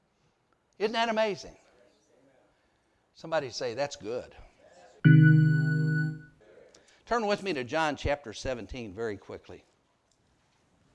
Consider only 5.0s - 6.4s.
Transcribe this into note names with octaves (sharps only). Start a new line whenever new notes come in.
C3 D#3 F#6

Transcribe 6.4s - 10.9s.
Turn with me to John chapter 17 very quickly.